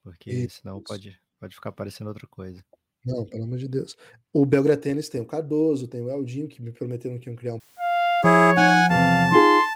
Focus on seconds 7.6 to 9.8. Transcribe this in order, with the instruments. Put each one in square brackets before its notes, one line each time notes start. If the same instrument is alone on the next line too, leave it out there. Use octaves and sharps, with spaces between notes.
[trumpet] F5
[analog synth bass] F3 [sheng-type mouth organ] E4 G#4 [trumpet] C#5
[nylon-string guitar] D#4 [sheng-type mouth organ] F#5 G#5
[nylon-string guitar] E2 C3 [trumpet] F5 [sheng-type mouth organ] A5
[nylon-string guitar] D#4 F4 G#4 [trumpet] C6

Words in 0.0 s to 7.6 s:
Porque Isso. senão pode, pode ficar parecendo outra coisa. Não, pelo amor de Deus. O Belgratênis tem o Cardoso, tem o Eldinho, que me prometeram que iam criar um